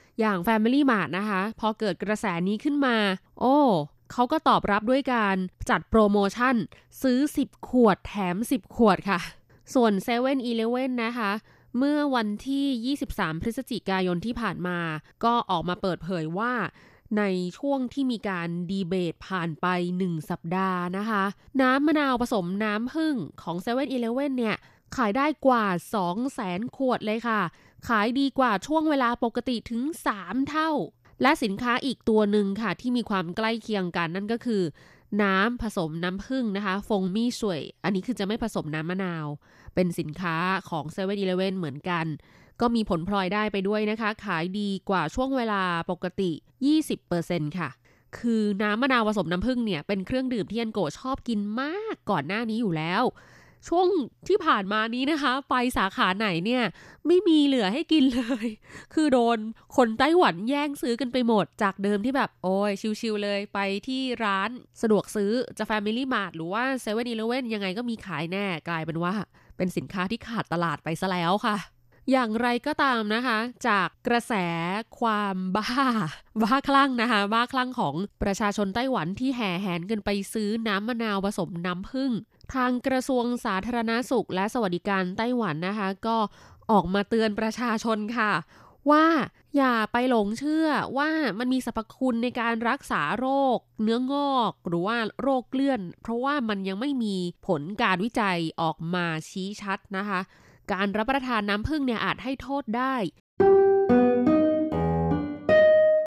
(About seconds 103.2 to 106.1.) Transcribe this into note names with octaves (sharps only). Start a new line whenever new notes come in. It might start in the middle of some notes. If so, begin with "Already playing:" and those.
G4
B3
D#4
E2
D4
D#5